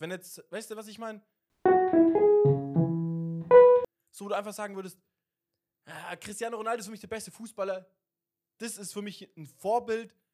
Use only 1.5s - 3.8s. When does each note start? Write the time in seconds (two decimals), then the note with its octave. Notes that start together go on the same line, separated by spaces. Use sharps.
1.66 F#4
1.93 E4
2.15 G#4
2.45 C#3
2.76 E3
3.51 B4